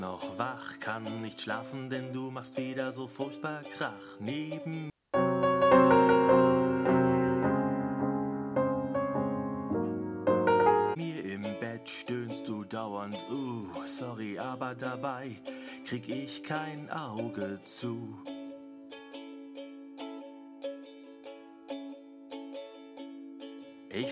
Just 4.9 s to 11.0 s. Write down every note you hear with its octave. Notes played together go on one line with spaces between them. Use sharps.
C3 F#3 C4 C#5
C#5
C#5
C3 F#3 C4 C5
A#4
A#4
C3 F#3 C4 C5
C3 F#3 C4
C#3 G#3 C4
C#3 G#3 C4
C#3 G#3 C4 C5
C#5
C#3 G#3 C4
G#2 F#3 A#3
G#2 F#3 A#3 C5
A#4
A#4
G#4